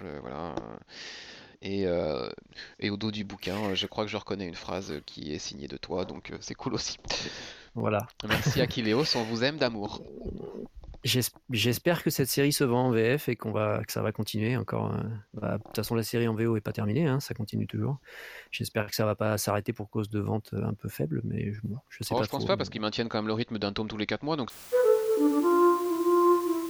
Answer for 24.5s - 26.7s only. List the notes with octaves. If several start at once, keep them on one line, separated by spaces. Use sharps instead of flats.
B4
A4
A4
D4
D4
F4
F4
E4
F4
E4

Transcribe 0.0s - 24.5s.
euh, voilà. Et, euh, et au dos du bouquin, je crois que je reconnais une phrase qui est signée de toi, donc c'est cool aussi. Voilà. Merci Akileos, on vous aime d'amour. J'es- J'espère que cette série se vend en VF et qu'on va que ça va continuer encore. euh, bah, de toute façon, la série en VO est pas terminée, hein, ça continue toujours. J'espère que ça va pas s'arrêter pour cause de ventes euh, un peu faibles, mais je, je sais Oh, pas. je pense trop. pas parce qu'ils maintiennent quand même le rythme d'un tome tous les 4 mois, donc